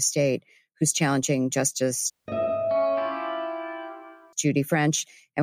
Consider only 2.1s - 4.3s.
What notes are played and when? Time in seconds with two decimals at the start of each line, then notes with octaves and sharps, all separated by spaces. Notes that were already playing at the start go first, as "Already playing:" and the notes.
2.28 D#5 E5
2.71 C#4
2.97 E4 F4 G4